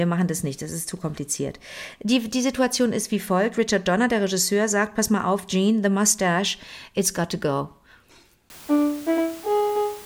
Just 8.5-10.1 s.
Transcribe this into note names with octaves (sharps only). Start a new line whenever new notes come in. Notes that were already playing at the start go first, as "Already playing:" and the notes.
D4
E4
G#4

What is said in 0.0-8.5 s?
Wir machen das nicht, das ist zu kompliziert. Die, die Situation ist wie folgt. Richard Donner, der Regisseur, sagt, pass mal auf, Gene, the mustache, it's got to go.